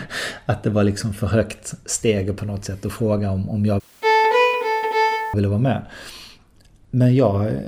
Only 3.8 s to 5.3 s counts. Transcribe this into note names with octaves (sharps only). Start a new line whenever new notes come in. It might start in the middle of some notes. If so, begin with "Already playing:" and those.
A4
B4
A4
A4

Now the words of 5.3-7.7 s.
ville vara med. Men jag